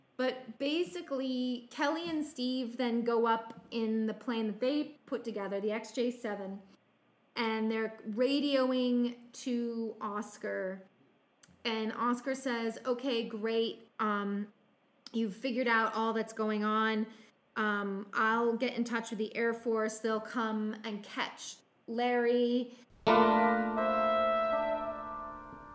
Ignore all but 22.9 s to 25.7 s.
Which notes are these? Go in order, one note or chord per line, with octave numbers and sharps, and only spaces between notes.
A3 A#3 D4 F4 A#4 B4
C5 E5
D4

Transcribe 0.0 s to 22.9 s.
But basically, Kelly and Steve then go up in the plane that they put together, the XJ7, and they're radioing to Oscar. And Oscar says, "Okay, great. Um, you've figured out all that's going on. Um, I'll get in touch with the Air Force. They'll come and catch Larry